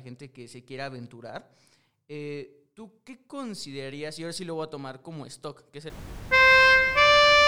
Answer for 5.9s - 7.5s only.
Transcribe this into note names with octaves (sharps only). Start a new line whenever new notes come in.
C5
D5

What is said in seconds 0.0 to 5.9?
gente que se quiera aventurar. Eh, ¿Tú qué considerarías, y ahora sí lo voy a tomar como stock, que esa